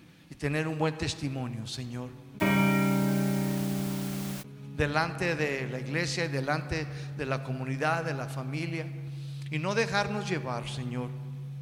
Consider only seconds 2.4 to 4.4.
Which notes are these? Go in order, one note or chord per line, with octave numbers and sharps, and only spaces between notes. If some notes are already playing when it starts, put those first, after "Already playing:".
C#3 G3 D#4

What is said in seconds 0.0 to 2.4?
y tener un buen testimonio, Señor,